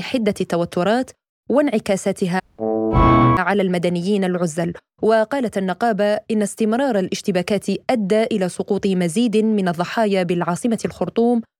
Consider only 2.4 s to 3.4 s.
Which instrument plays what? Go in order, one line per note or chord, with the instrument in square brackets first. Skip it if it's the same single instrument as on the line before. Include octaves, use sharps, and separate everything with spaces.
[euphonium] A2
[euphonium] C#2 [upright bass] B2 B3 [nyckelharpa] E4 C#6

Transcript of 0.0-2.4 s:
حدة التوترات وانعكاساتها